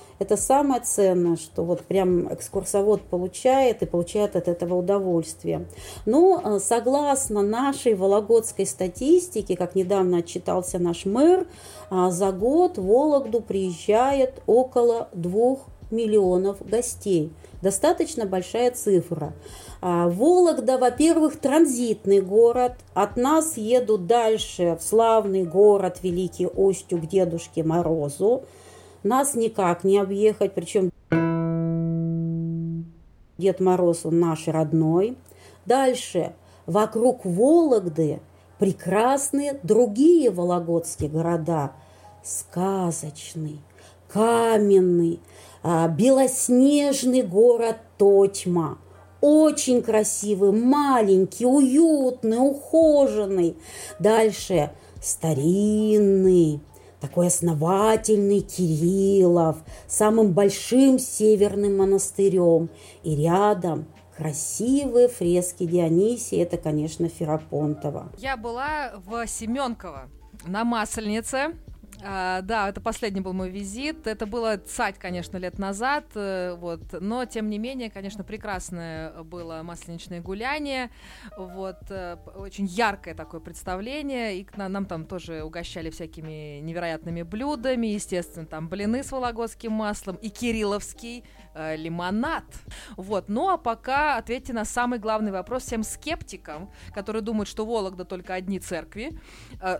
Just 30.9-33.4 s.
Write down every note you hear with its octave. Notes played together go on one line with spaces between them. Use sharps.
E3 E4